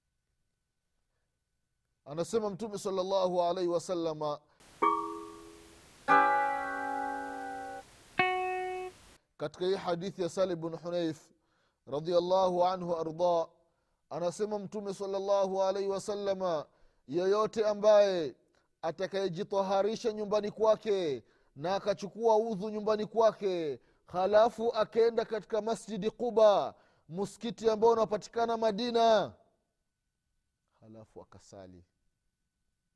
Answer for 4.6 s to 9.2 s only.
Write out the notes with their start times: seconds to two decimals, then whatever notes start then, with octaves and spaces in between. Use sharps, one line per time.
4.82 E4 G#4 C#6 D6
6.08 C#4 G4 B4 E5
8.19 F#4